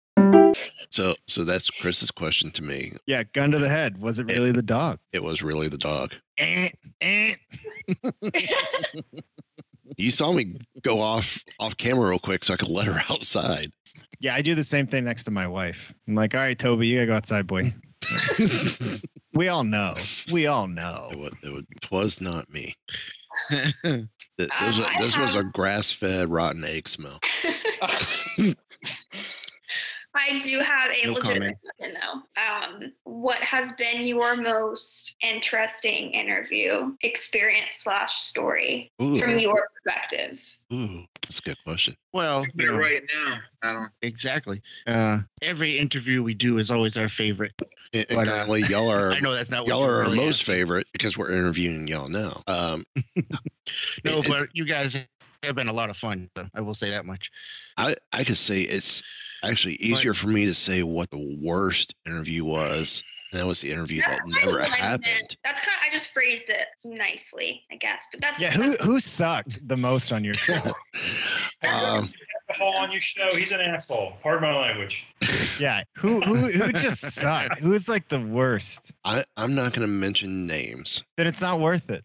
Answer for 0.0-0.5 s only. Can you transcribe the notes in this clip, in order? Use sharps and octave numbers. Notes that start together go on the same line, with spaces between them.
G3
E4 G4